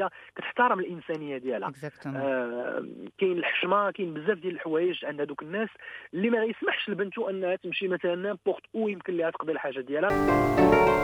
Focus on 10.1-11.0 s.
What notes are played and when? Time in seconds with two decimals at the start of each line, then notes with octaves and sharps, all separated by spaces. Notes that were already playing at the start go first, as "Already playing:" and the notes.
Already playing: G2 D3 G4
10.27 A#2 A3 C5
10.57 D3 F#3 A3 A4
10.72 A#4
10.87 A3 C5